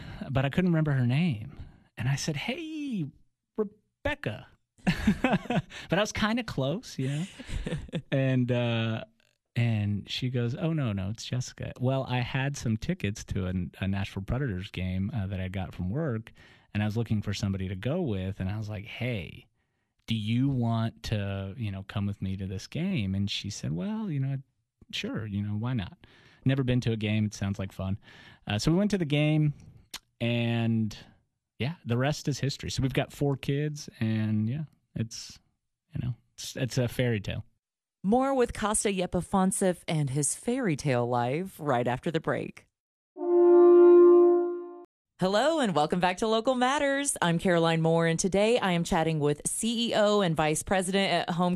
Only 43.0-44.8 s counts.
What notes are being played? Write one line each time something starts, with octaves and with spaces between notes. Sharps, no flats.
D4 F4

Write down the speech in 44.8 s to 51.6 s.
Hello and welcome back to Local Matters. I'm Caroline Moore, and today I am chatting with CEO and Vice President at Home